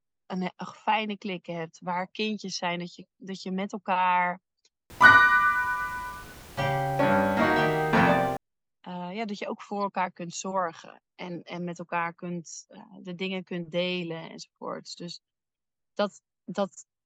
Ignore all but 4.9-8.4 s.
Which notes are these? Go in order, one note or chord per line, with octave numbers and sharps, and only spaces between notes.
B5 D6 F#6 A#6
C#3 G4
G2 C#4 D4
A#3 D#4 E4 F#4 A#4
D#3 G4 E5
B1 F2 C3 A3 F4 G4
D5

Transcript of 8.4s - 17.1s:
uh, ja, dat je ook voor elkaar kunt zorgen en, en met elkaar kunt, uh, de dingen kunt delen enzovoorts. Dus dat, dat,